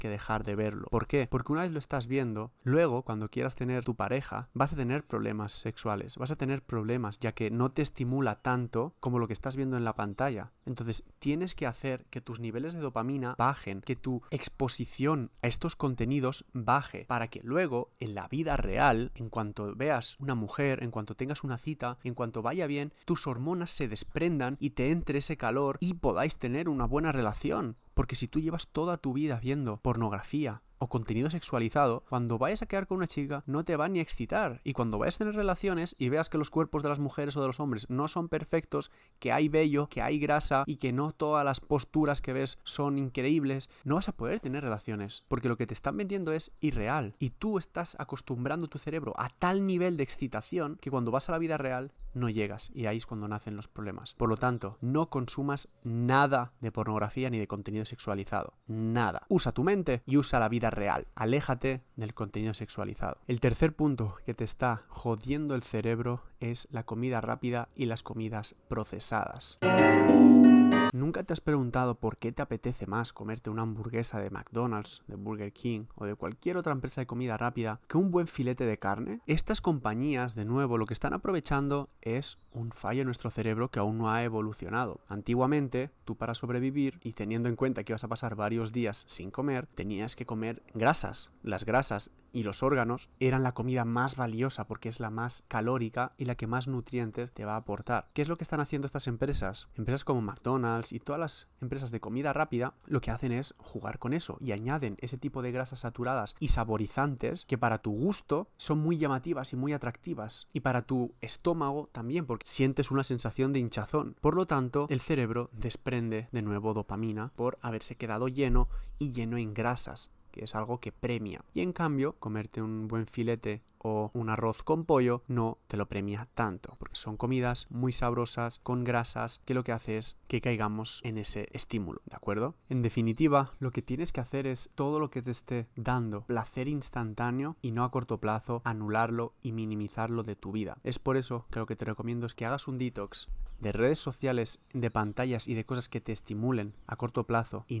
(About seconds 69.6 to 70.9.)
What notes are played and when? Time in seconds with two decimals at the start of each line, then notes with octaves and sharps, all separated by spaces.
69.62 F#3 A#3 D4
69.77 G#2 C3 E5
70.08 B3 D4
70.44 F#4
70.71 D#4 G#4 D5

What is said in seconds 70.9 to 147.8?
¿Nunca te has preguntado por qué te apetece más comerte una hamburguesa de McDonald's, de Burger King o de cualquier otra empresa de comida rápida que un buen filete de carne? Estas compañías, de nuevo, lo que están aprovechando es un fallo en nuestro cerebro que aún no ha evolucionado. Antiguamente, tú para sobrevivir y teniendo en cuenta que ibas a pasar varios días sin comer, tenías que comer grasas. Las grasas y los órganos eran la comida más valiosa porque es la más calórica y la que más nutrientes te va a aportar. ¿Qué es lo que están haciendo estas empresas? Empresas como McDonald's y todas las empresas de comida rápida lo que hacen es jugar con eso y añaden ese tipo de grasas saturadas y saborizantes que para tu gusto son muy llamativas y muy atractivas y para tu estómago también porque sientes una sensación de hinchazón. Por lo tanto, el cerebro desprende de nuevo dopamina por haberse quedado lleno y lleno en grasas que es algo que premia. Y en cambio, comerte un buen filete o un arroz con pollo no te lo premia tanto, porque son comidas muy sabrosas, con grasas, que lo que hace es que caigamos en ese estímulo, ¿de acuerdo? En definitiva, lo que tienes que hacer es todo lo que te esté dando placer instantáneo y no a corto plazo, anularlo y minimizarlo de tu vida. Es por eso que lo que te recomiendo es que hagas un detox de redes sociales, de pantallas y de cosas que te estimulen a corto plazo y